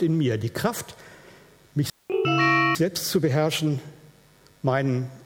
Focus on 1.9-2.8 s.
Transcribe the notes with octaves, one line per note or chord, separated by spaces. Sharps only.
F#4 G4 A4
C#3 E4 F5 E6 E7
C#6 A#6 D7